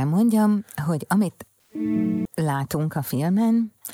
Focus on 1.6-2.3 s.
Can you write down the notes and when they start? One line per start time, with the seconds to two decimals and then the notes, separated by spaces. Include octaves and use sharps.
1.75 A3 D#4
1.96 F#3